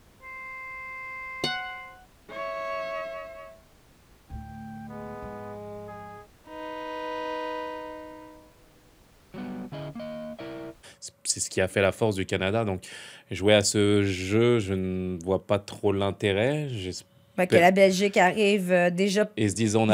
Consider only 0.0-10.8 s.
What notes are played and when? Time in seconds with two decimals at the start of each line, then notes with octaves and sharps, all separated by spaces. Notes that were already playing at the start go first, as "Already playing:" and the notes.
0.23 C5
1.44 F#5
2.30 C#5 E5
4.30 D2 A2 G5
4.89 G#3 B3
5.22 G#2 F3
5.88 G#4
6.49 D#4 B4
9.34 F#3 G3 B3
9.72 D3 C#4 E4 G#4 D#5
9.95 A#3 D#5
10.39 E4 A#4 D5 E5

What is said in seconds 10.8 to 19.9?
C'est- ce qui a fait la force du Canada. Donc, jouer à ce jeu, je ne vois pas trop l'intérêt. Fait que la Belgique arrive euh, déjà. Et se disant, on a.